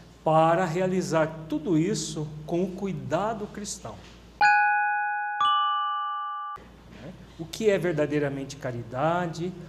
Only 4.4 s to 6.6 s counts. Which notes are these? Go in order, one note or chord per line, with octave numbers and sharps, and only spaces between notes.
G#5 F#6 G#6 D#7
D6 F#7